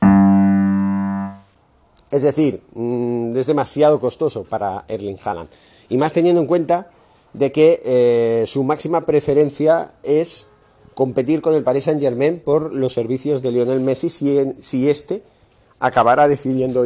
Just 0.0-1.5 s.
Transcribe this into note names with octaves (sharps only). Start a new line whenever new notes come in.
G2